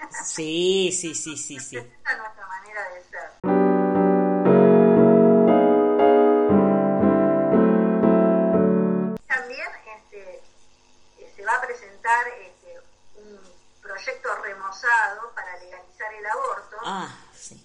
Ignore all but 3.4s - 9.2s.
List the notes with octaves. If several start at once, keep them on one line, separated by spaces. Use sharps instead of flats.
F#3 B3 D4 G4
F#3 B3 D4 G4
C#3 F#3 A#3 C#4 E4
C#3 F#3 A#3 C#4 E4
B3 D#4 G#4 C#5 F5
B3 D#4 G#4 C#5 F5
D3 G3 C4 E4
D3 G3 C4 E4
F#3 A3 C4 E4
F#3 A3 C4 E4
D3 F#3 A3